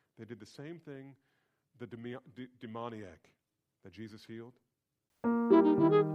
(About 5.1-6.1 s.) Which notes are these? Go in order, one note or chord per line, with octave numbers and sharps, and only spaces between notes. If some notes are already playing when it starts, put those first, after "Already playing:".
A#3
G3 E4
D#4
D#3 E4
G#4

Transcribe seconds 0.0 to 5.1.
They did the same thing the demoniac that Jesus healed.